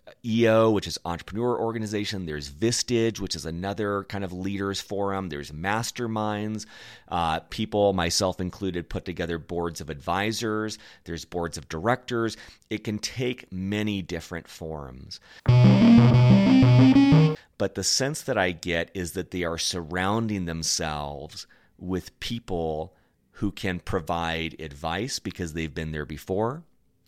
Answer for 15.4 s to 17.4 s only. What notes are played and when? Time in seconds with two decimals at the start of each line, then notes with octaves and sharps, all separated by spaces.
15.48 B2
15.64 G3
15.81 A#3
15.97 B2
16.14 B2
16.30 G3
16.46 C4
16.62 B2
16.78 C4
16.95 C#4
17.12 D#3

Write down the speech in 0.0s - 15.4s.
EO, which is entrepreneur organization. There's Vistage, which is another kind of leaders forum. There's masterminds. Uh, people, myself included, put together boards of advisors. There's boards of directors. It can take many different forms.